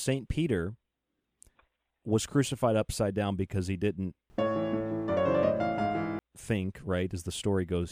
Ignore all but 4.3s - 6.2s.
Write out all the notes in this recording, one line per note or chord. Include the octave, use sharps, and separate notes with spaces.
A2 C#5
E3
A2
E3
F#2 D5
C#5
C#3 E3 C5
D5
A2 D#5
E3 F5
G#2 F5
E3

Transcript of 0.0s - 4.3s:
Saint Peter was crucified upside down because he didn't